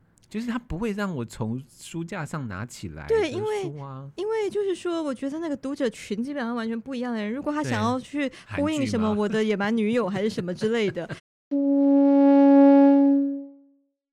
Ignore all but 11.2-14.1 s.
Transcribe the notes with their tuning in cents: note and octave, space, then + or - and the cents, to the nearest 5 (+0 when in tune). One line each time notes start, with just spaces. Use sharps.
C#4 +10